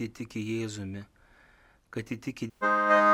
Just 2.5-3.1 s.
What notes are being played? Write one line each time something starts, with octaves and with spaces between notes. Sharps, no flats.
G#3 D#4 G#4 C5
D#5